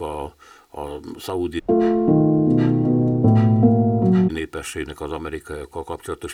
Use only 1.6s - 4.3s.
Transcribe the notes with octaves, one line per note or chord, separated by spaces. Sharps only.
A3 F4
D#3
B2
B2
A2
A#3
F#3